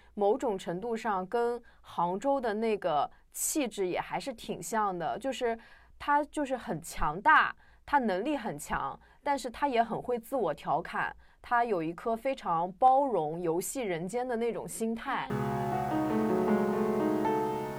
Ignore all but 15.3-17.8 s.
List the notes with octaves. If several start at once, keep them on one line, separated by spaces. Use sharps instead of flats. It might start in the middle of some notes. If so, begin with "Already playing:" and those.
Already playing: C#2 B2 G#4
F#4
D#4
A3
F#3
G#3
A3
D#4
A4